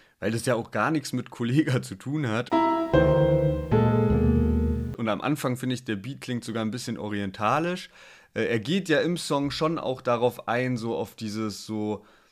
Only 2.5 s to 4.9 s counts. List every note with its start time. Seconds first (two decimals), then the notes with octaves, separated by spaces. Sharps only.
2.52 E4 A#5
2.93 D2 D#3 E3 C5
3.71 A#2 G#3 A4
4.10 D#2 B2 A#3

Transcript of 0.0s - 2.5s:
weil das ja auch gar nichts mit Kollega zu tun hat.